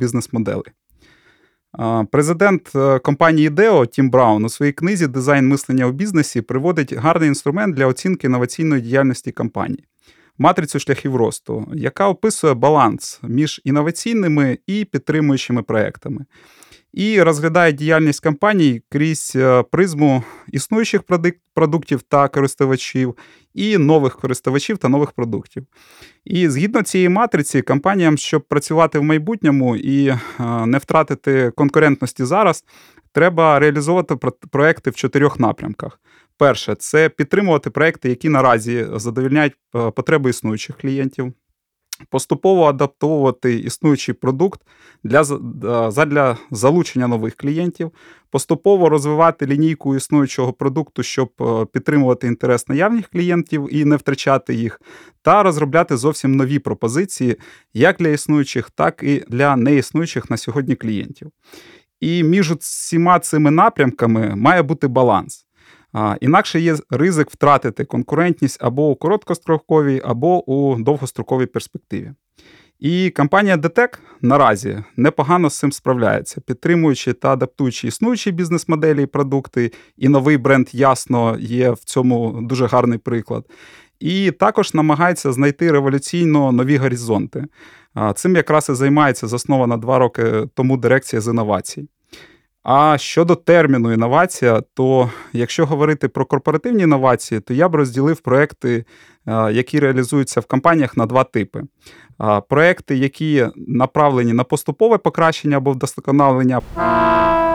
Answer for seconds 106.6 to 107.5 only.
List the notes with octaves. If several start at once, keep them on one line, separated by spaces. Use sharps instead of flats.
A#2 F3 E4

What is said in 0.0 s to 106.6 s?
бізнес-моделей. Президент е, компанії IDEO Тім Браун у своїй книзі Дизайн мислення у бізнесі приводить гарний інструмент для оцінки інноваційної діяльності компанії. Матрицю шляхів росту, яка описує баланс між інноваційними і підтримуючими проектами і розглядає діяльність компаній крізь е, призму існуючих продуктів та користувачів, і нових користувачів та нових продуктів. І згідно цієї матриці, компаніям, щоб працювати в майбутньому і е, не втратити конкурентності зараз, треба реалізовувати проекти в чотирьох напрямках. Перше, це підтримувати проекти, які наразі задовільняють е, потреби існуючих клієнтів поступово адаптовувати існуючий продукт для задля залучення нових клієнтів, поступово розвивати лінійку існуючого продукту, щоб е, підтримувати інтерес наявних клієнтів і не втрачати їх, та розробляти зовсім нові пропозиції як для існуючих, так і для неіснуючих на сьогодні клієнтів. І між всіма цими напрямками має бути баланс. Інакше є ризик втратити конкурентність або у короткостроковій, або у довгостроковій перспективі. І компанія DTEC наразі непогано з цим справляється, підтримуючи та адаптуючи існуючі бізнес-моделі і продукти, і новий бренд ясно є в цьому дуже гарний приклад. І також намагається знайти революційно нові горизонти. Цим якраз і займається заснована два роки тому дирекція з інновацій. А щодо терміну інновація, то якщо говорити про корпоративні інновації, то я б розділив проекти, е, які реалізуються в компаніях на два типи. Проекти, які направлені на поступове покращення або вдосконалення